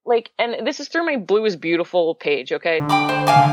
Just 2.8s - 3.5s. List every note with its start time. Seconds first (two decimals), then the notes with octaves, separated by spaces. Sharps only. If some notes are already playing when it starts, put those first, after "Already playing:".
Already playing: D3
2.89 G5 B5 D6
3.09 C5
3.27 F5 G#5 D6
3.36 D3